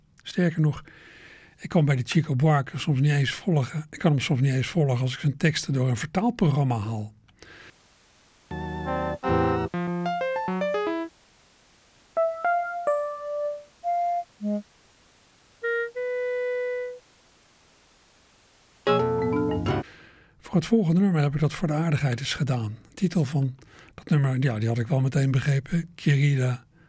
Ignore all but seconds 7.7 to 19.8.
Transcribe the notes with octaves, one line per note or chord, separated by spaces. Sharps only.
D#2 F#3 A5
C4 D5
E2 A2 C4 G4 F#5 A#5 E6
F3
F3
F5
C5
A5
F#3
D5
G#4
E4
E5
F5
D5
F5
G#3
A#4
B4
B2 F3 A#3 G#4 C#5 E6
F2 A4
A2 B3
D4 F6
D2 G2
A2 C#3 F#4 G4 D#5 F#5